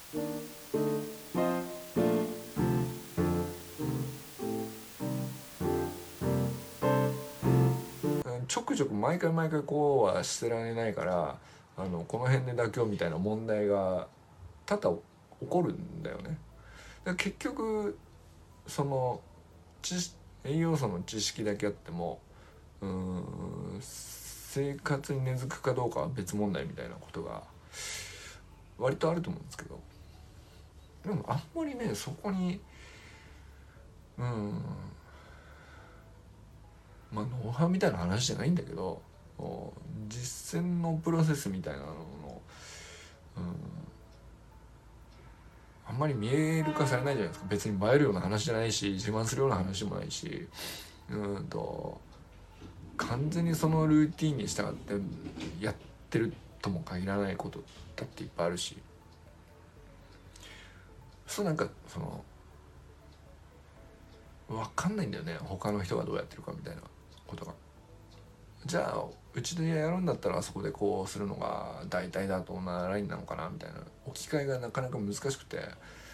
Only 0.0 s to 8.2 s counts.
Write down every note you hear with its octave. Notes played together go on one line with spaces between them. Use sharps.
D#3 A#3 D4
D3 A3 D#4
F3 C4 F4 C5 D#5
A#2 F3 A3 D4 F4
D2 C3 F3
F2 D3 F3
D2 C3 D#3
A2 A3 C4 G4
C3 D#3 G3
F2 D3 F3 C4 G4
F2 C3 G3 A#3
C3 G3 D4 A4 C5
C2 C3 F3 A3
D3 F3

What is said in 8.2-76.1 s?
ちょくちょく毎回毎回こうは捨てられないからあのこの辺で妥協みたいな問題が多々起こるんだよね。で結局その栄養素の知識だけあってもうん生活に根付くかどうかは別問題みたいなことが割とあると思うんですけどでもあんまりねそこにうん。まあノウハウみたいな話じゃないんだけど実践のプロセスみたいなのの、うん、あんまり見える化されないじゃないですか。別に映えるような話じゃないし自慢するような話もないし。うんと完全にそのルーティンに従ってやってるとも限らないことだっていっぱいあるし。そうなんかその分かんないんだよね他の人がどうやってるかみたいなことが。じゃあうちでやるんだったらあそこでこうするのが大体だとなラインなのかなみたいな置き換えがなかなか難しくて